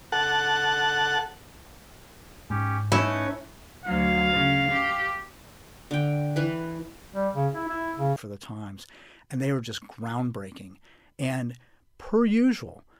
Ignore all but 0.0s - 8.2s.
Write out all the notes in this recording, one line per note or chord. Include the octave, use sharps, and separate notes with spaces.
A4 F#5
G#2 C#4 G4
A3 C#4 D#4 E4 B4
D2 F#3 F5
C#3
G4
D3 G5
E3 B4
G3
C#3
E4
E4
C#3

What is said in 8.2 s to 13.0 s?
for the Times. And they were just groundbreaking. And per usual,